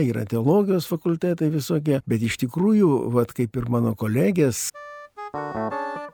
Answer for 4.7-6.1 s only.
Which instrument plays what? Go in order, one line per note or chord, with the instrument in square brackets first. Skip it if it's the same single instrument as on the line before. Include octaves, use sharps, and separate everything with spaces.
[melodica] D5
G#4
[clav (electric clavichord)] D3 A#4 F#5 [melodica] F#4
[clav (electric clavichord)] A2 A3
[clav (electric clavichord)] C#4 G#4 C#5 [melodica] D4 A5
[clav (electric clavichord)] D5